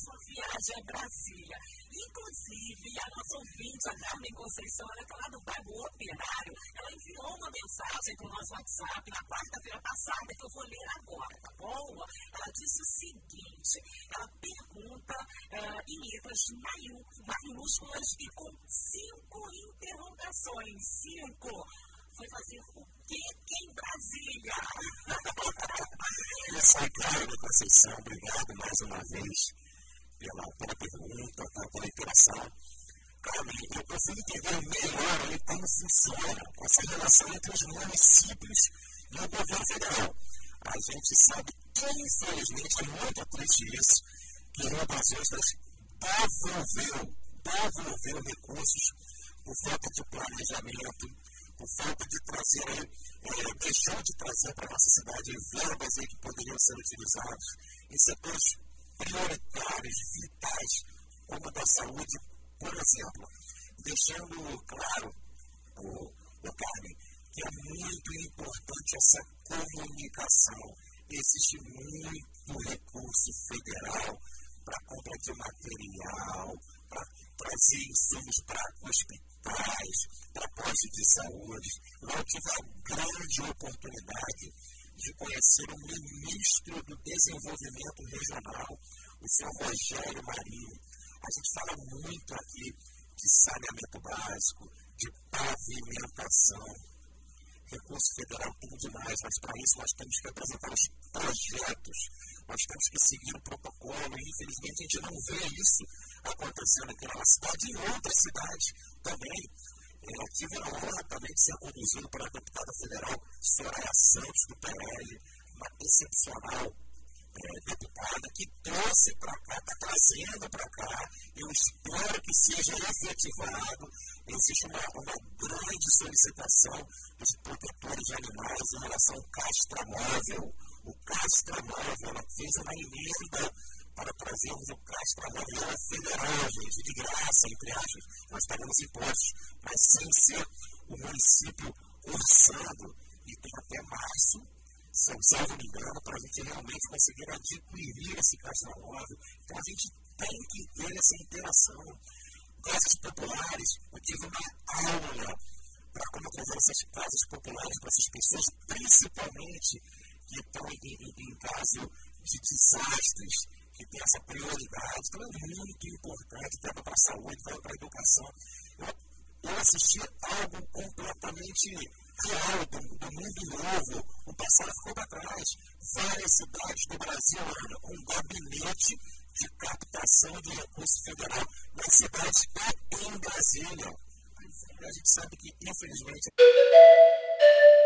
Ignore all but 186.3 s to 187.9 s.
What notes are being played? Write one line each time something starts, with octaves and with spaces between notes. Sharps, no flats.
B4
C#5
E5
D5